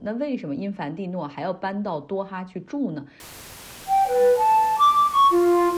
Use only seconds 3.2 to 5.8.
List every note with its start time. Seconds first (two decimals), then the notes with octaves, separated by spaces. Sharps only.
3.87 G5
4.07 B4
4.37 A5
4.78 D6
5.10 C#6
5.31 F4